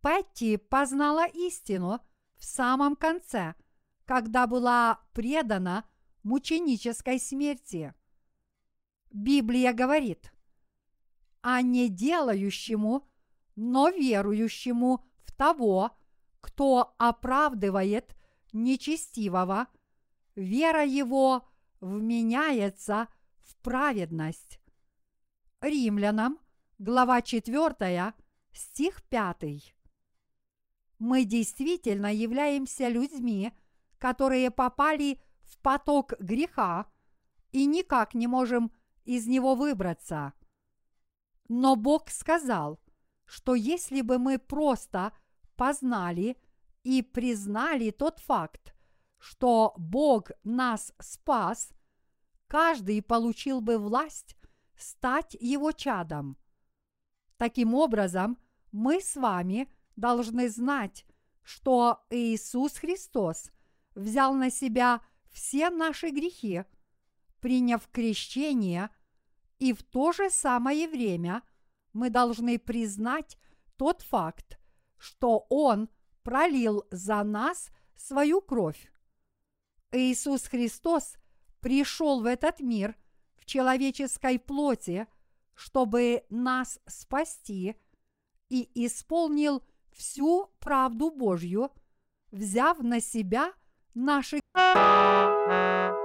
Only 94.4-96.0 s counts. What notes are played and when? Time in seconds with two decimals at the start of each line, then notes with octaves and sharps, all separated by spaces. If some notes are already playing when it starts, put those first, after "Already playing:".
94.57 F#4
94.75 G3 G#4 B4 E5
95.48 F#3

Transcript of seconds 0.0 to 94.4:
Петти познала истину в самом конце, когда была предана мученической смерти. Библия говорит, а не делающему, но верующему в того, кто оправдывает нечестивого, вера его вменяется в праведность. Римлянам, глава 4, стих 5. Мы действительно являемся людьми, которые попали в поток греха и никак не можем из него выбраться. Но Бог сказал, что если бы мы просто познали и признали тот факт, что Бог нас спас, каждый получил бы власть стать его чадом. Таким образом, мы с вами должны знать, что Иисус Христос взял на себя все наши грехи, приняв крещение, и в то же самое время мы должны признать тот факт, что Он пролил за нас свою кровь. Иисус Христос пришел в этот мир в человеческой плоти, чтобы нас спасти, и исполнил всю правду Божью, взяв на себя наши